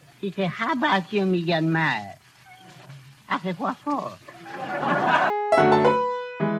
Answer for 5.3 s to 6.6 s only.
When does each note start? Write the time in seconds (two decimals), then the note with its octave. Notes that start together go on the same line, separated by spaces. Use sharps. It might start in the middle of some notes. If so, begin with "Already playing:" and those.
Already playing: G#4
5.52 E5
5.57 F#2 D3 F#3 A3 F#4 F#5
5.71 A4 A5
5.85 B4 B5
6.40 E3 G#3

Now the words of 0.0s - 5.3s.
she say, how about you and me getting married? I said, what for?